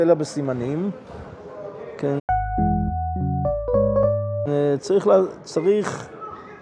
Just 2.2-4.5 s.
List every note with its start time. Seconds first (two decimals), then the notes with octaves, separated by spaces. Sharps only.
2.29 G#1 F#5
2.58 F#2 E3 G#3
2.87 E2
3.16 C#3 F#3
3.45 A1 D5
3.68 B4
3.73 G#2 G#3 C#5
3.96 C#5
4.03 G#2 D5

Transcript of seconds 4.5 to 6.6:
אה, צריך, לה, צריך